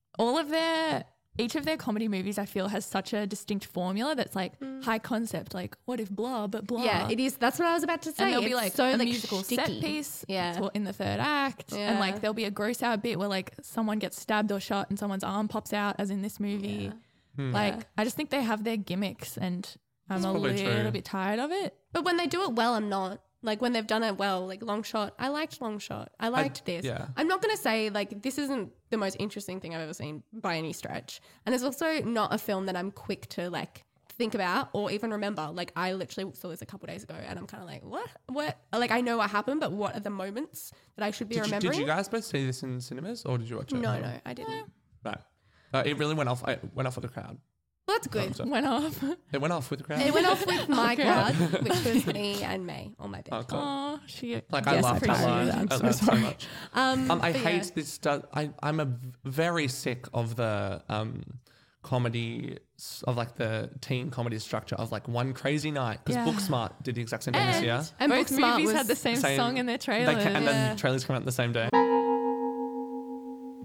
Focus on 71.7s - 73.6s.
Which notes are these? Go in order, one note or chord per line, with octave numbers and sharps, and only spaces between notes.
C4 A#4 G#5 A#5 B5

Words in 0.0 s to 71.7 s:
all of their each of their comedy movies I feel has such a distinct formula that's like high concept, like what if blah but blah. Mm. yeah, it is. That's what I was about to say. And there'll be like so a like musical set piece Yeah. in the third act. And like there'll be a gross out bit where like someone gets stabbed or shot and someone's arm pops out, as in this movie. Like I just think they have their gimmicks and I'm a little true. bit tired of it. But when they do it well, I'm not. Like when they've done it well, like Long Shot, I liked Long Shot. I liked this. yeah. I'm not going to say like this isn't the most interesting thing I've ever seen by any stretch. And it's also not a film that I'm quick to like think about or even remember. Like I literally saw this a couple days ago and I'm kind of like, what? What? Like I know what happened, but what are the moments that I should be Did you, remembering? did you guys both see this in cinemas or did you watch it? at no, home? no, I didn't. Right. Uh, it really went off. I went off with the crowd. Well, that's good. So- Went off. It went off with the crowd. It went off with my crowd, which was me and May on my bed. Oh, cool. oh, she Like I Yes, laughed out appreciate loud. that. I'm I so laughed so much. Um, Um, I hate yeah. this. do- I I'm a v- very sick of the um comedy of like the teen comedy structure of like one crazy night because Yeah. Booksmart did the exact same thing this year. And both Booksmart movies had the same, Same- song in their They trailer. ca- and then the trailers come out the same day.